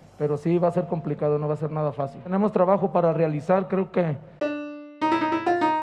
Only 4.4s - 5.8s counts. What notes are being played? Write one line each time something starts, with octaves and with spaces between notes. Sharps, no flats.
D4
D#4
E4
D#4
E4
F4
D#4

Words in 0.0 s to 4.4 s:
Pero sí va a ser complicado, no va a ser nada fácil. Tenemos trabajo para realizar, creo que,